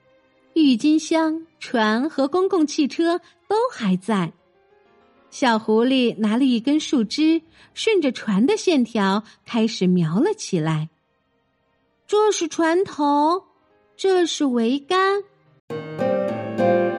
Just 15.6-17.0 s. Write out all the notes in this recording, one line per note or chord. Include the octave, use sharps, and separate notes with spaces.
D#3
G3 C4
A2
G3 C4 F4 C5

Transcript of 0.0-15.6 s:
郁金香、船和公共汽车都还在。小狐狸拿了一根树枝，顺着船的线条开始描了起来。这是船头，这是桅杆，